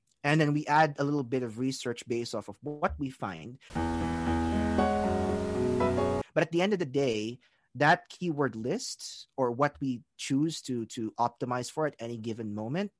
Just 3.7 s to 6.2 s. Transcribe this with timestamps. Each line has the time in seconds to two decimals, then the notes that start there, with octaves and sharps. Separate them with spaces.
3.75 E2
4.01 E3
4.26 E2
4.52 G#3
4.78 G#3 C#5 F#5
5.04 F#2
5.29 G#3
5.55 B2
5.80 F#2 B4 E5
5.97 G#4 C#5